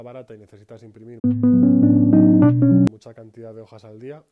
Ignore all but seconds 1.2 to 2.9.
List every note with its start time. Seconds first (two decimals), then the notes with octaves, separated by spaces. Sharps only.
1.24 A2 B3
1.43 B3
1.53 F#3
1.63 C#4
1.83 A2 D4
2.13 F#3 D#4
2.42 B2 D4
2.62 C#4
2.72 F#3